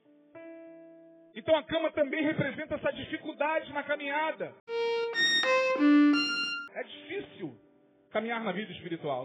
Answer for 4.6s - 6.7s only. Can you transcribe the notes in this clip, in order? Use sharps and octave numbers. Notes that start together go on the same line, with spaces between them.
A#4
A#6
C5
D4
F6